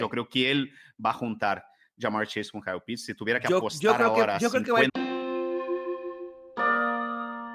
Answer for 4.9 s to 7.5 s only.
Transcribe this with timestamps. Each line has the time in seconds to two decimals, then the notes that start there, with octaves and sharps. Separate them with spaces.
4.95 C4 F4
6.57 A#3 D5 D#6